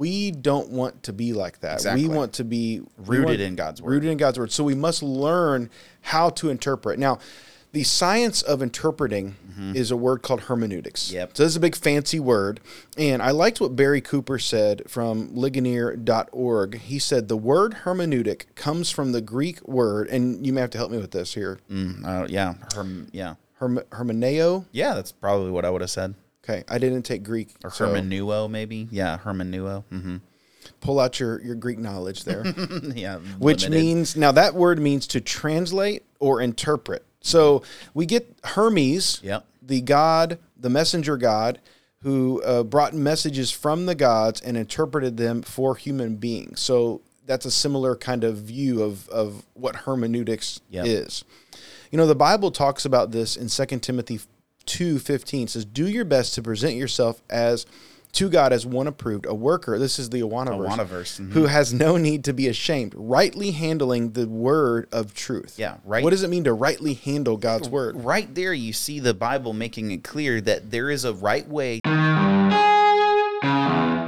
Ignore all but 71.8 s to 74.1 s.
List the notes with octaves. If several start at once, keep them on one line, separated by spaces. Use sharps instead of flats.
D#3
G2
G#4
C#3
E2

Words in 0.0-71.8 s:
we don't want to be like that. Exactly. We want to be Rooted want- in God's word. Rooted in God's word. So we must learn how to interpret. Now, the science of interpreting is a word called hermeneutics. Mm-hmm. Yep. So this is a big fancy word. And I liked what Barry Cooper said from Ligonier.org. He said the word hermeneutic comes from the Greek word, and you may have to help me with this here. Mm, uh, yeah, herm, yeah, Herm, hermeneo. yeah. That's probably what I would have said. Okay, I didn't take Greek. Or so hermenuo, maybe. Yeah, hermenuo. hmm pull out your, your Greek knowledge there. yeah, which limited. means now that word means to translate or interpret. So we get Hermes, Yep. the god, the messenger god, who uh, brought messages from the gods and interpreted them for human beings. So that's a similar kind of view of, of what hermeneutics Yep. is. You know, the Bible talks about this in 2 Timothy 2.15. It says, do your best to present yourself as to God as one approved, a worker. This is the Awana verse mhm. who has no need to be ashamed, rightly handling the word of truth. Yeah, right. What does it mean to rightly handle God's word? right there you see the Bible making it clear that there is a right way